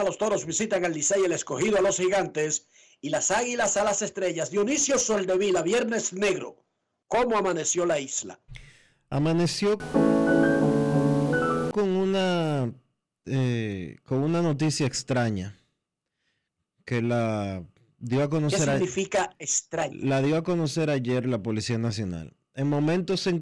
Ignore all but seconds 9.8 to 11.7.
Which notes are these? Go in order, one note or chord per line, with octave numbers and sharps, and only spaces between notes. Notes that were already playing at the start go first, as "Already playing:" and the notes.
Already playing: F#6
E3 A3 C#4
E3 A3 C#4 F#6
G6
D3 A3 C#4
D3 A3 C#4
E3 B3
F#6
E6
D6